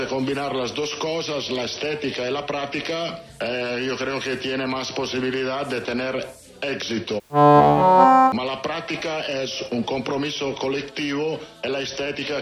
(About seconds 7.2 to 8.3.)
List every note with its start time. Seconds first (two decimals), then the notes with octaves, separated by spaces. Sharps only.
7.32 D3
7.54 D2
7.76 F#3
7.97 C4